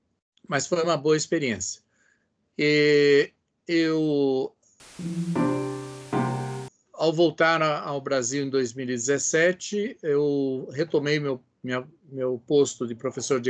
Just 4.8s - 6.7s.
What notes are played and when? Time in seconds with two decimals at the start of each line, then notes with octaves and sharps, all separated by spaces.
4.99 E3 F3
5.35 C3 C4 D4 G4
6.13 C3 G3 A#3 F#5